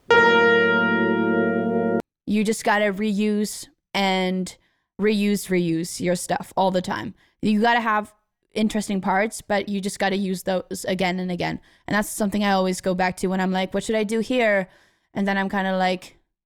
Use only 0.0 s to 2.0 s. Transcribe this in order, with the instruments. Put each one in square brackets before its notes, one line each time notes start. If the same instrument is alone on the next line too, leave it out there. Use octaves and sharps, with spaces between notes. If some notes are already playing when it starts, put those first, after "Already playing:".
[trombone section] A2 F#3 A#3 [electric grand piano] A#4